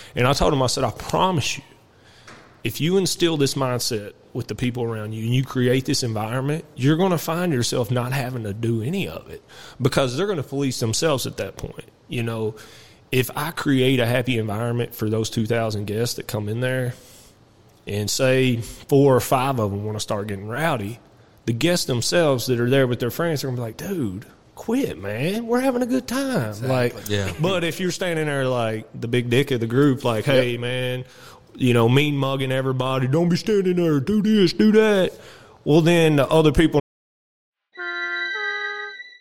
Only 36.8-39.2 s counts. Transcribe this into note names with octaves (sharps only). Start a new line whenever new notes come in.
F4 G6 B6
G#4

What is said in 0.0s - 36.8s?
and I told them, I said, "I promise you, if you instill this mindset with the people around you and you create this environment, you're going to find yourself not having to do any of it because they're going to police themselves at that point. You know, if I create a happy environment for those 2,000 guests that come in there and say four or five of them want to start getting rowdy, the guests themselves that are there with their friends are going to be like, dude, quit, man. We're having a good time. Like, Yeah. but if you're standing there like the big dick of the group, like, hey, man, you know, mean mugging everybody, don't be standing there, do this, do that. Well, then the other people